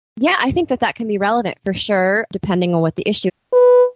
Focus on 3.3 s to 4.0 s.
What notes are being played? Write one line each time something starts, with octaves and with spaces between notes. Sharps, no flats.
B4